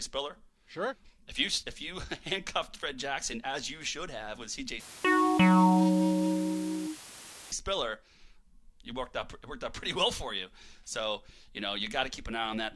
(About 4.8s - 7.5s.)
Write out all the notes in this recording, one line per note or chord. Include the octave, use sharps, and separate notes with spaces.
D#4 F#4
F#3